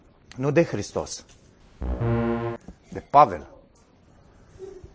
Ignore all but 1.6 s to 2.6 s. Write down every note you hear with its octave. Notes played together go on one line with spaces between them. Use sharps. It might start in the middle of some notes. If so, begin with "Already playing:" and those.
B1
A#2